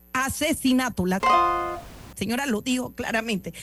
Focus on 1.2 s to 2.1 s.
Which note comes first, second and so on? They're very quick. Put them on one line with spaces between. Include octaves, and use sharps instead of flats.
C5 F#5 D#5 F4